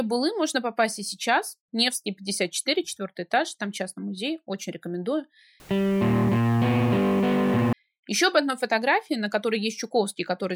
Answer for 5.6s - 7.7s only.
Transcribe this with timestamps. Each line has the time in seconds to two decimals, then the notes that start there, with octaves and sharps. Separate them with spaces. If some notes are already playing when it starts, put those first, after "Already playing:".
5.71 G3
6.01 A#2
6.32 A#2
6.62 B3
6.92 G3
7.23 B3
7.53 A#2